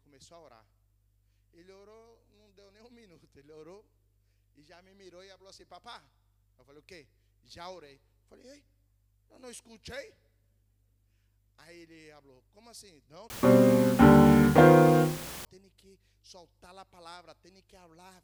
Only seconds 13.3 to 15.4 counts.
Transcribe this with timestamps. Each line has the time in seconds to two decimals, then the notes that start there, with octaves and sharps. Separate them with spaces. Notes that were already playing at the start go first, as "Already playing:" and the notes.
13.43 B2 G3 C4
13.99 D#2 D3 G3
14.55 D#3 B3 F4 C5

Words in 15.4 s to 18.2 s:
tem que soltar a palavra, tem que falar,